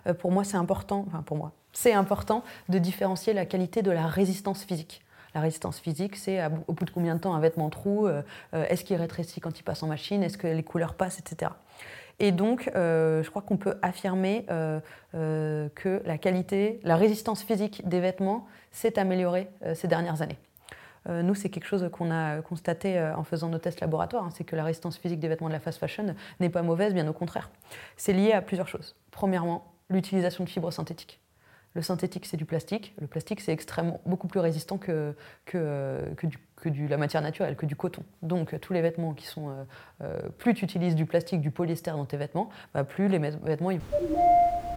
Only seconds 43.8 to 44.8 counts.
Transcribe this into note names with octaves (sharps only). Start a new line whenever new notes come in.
D5
F4
D#4
F5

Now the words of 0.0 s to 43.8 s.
pour moi, c'est important, enfin pour moi, c'est important de différencier la qualité de la résistance physique. La résistance physique, c'est au bout de combien de temps un vêtement trou, est-ce qu'il rétrécit quand il passe en machine, est-ce que les couleurs passent, etc. Et donc, je crois qu'on peut affirmer que la qualité, la résistance physique des vêtements s'est améliorée ces dernières années. Euh, nous, c'est quelque chose qu'on a constaté euh, en faisant nos tests laboratoires, hein, c'est que la résistance physique des vêtements de la fast fashion n'est pas mauvaise, bien au contraire. C'est lié à plusieurs choses. Premièrement, l'utilisation de fibres synthétiques. Le synthétique, c'est du plastique. Le plastique, c'est extrêmement beaucoup plus résistant que, euh, la matière naturelle, que du coton. Donc, tous les vêtements qui sont. plus tu utilises du plastique, du polyester dans tes vêtements, bah, plus les vêtements ils